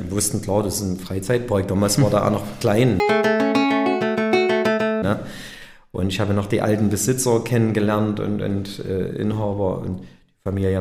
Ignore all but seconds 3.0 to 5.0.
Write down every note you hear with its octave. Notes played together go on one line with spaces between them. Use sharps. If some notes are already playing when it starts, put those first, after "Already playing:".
Already playing: G#4
A3
A3
C#4
C#4
A3
F#4
A3
A3
F#4
A3
A3
A3